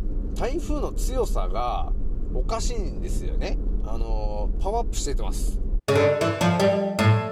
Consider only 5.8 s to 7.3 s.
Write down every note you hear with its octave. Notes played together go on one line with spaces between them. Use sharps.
C#3
D3
E3
F3
G3
A2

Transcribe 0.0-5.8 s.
台風の強さがおかしいんですよね。あの、パワーアップしていってます。